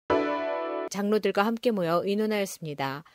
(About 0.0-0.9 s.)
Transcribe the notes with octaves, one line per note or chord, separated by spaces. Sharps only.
D4 E4 F#4 A4 B4 D5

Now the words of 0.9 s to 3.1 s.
장로들과 함께 모여 의논하였습니다.